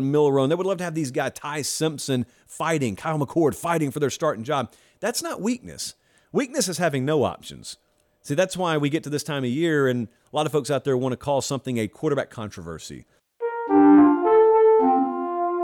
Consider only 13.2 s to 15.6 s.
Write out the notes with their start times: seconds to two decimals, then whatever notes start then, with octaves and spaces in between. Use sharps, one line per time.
13.41 A#4
13.69 D4 G4
13.97 F4
14.25 A4
14.54 A4
14.81 C4 F4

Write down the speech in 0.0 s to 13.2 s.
Milroe. They would love to have these guys, Ty Simpson, fighting, Kyle McCord fighting for their starting job. That's not weakness. Weakness is having no options. See, that's why we get to this time of year, and a lot of folks out there want to call something a quarterback controversy.